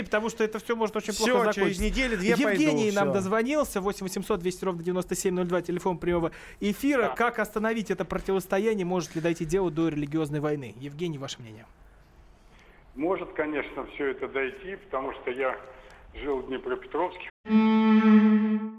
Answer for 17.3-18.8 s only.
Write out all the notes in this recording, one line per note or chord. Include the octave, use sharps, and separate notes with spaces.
A3